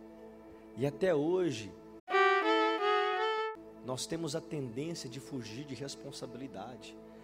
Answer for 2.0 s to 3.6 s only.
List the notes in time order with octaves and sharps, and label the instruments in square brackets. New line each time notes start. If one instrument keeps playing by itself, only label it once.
[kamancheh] F#4 G4
E4 A4
F#4 G#4
A4